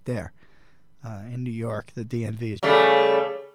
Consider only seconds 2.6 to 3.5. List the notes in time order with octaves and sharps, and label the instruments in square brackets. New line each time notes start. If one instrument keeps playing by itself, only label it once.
[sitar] C#3 G3 A3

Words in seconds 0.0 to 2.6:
there uh, in New York. The DMV is